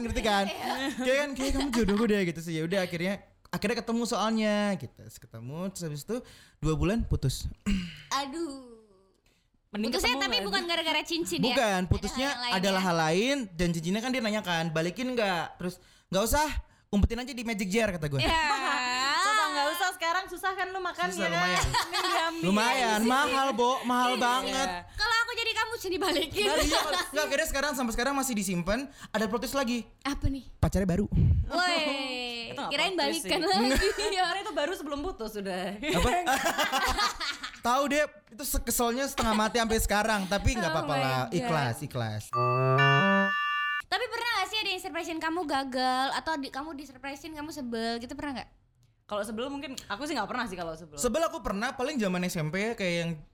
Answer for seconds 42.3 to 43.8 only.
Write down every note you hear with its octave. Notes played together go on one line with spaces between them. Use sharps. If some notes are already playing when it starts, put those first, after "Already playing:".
B2 D6
C3
C#3 F#6 A6 D7 F7
G3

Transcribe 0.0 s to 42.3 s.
Ngerti kan? Kayak kan kayak kamu jodohku deh gitu sih. Ya udah akhirnya akhirnya ketemu soalnya gitu. Terus ketemu terus habis itu dua bulan putus. Aduh. Mending Putusnya ketemu tapi nggak bukan gara-gara cincin ya. Bukan, Ada putusnya hal yang lain adalah ya? hal lain dan cincinnya kan dia nanyakan, balikin nggak? Terus nggak usah, umpetin aja di magic jar kata gue. Ya. Nggak usah sekarang susah kan lu makan Susah, ya lumayan. kan? Lumayan, mahal, Bo, mahal banget. Iya. Kalau aku jadi kamu sih dibalikin. Iya, nggak akhirnya sekarang sampai sekarang masih disimpan. Ada twist lagi, Apa nih? pacarnya baru. Woi, kirain balikan sih. lagi. Iya, karena itu baru sebelum putus sudah. Apa? Tahu deh, itu keselnya setengah mati sampai sekarang, tapi nggak Oh apa-apa lah, God. ikhlas, ikhlas.